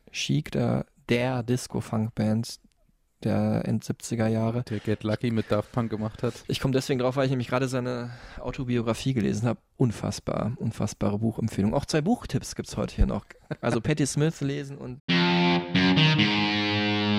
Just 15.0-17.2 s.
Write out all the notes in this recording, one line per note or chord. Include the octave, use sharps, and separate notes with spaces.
F2
F#2
D#3
G#2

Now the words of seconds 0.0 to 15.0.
Chic, der, der Disco-Funk-Band der End 70er Jahre. Der Get Lucky mit Daft Punk gemacht hat. Ich komme deswegen drauf, weil ich nämlich gerade seine Autobiografie gelesen habe. Unfassbar, unfassbare Buchempfehlung. Auch zwei Buchtipps gibt's heute hier noch. Also Patti Smith lesen und